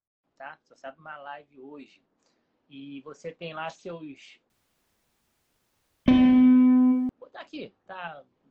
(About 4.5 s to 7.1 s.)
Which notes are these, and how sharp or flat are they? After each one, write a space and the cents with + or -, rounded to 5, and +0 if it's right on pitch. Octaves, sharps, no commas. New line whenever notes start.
B3 +45